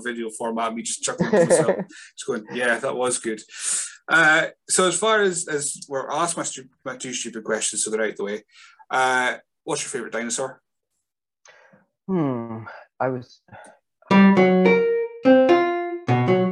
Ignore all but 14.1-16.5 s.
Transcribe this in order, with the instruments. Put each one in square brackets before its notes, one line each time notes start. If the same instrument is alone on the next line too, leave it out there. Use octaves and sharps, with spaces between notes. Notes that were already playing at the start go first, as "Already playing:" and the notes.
[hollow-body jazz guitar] G3
F#3
A#4
C4
F4
B2
F#3